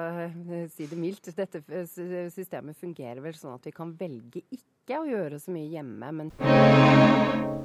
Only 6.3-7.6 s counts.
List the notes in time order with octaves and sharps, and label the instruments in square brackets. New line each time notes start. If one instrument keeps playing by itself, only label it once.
[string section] C#3 A3 C4 D#4 C#5